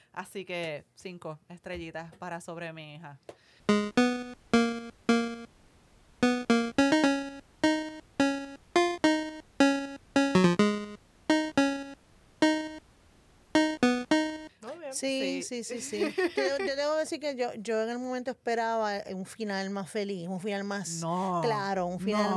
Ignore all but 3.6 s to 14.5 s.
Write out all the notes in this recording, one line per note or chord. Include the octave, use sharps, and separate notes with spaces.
G#3
B3
A#3
A#3
B3
A#3
C#4
D#4
C#4
D#4
C#4
F4
D#4
C#4
C#4
F#3
F3
G#3
D#4
C#4
D#4
D#4
B3
D#4